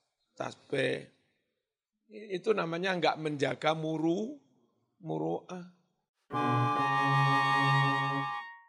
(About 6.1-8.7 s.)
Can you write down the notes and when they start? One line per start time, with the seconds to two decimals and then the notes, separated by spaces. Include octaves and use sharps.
6.33 B2 D3 G#5 C6 D6
6.79 C#3 A#5 C#6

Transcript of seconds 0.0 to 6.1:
tas B. Itu namanya enggak menjaga muru, muru'ah.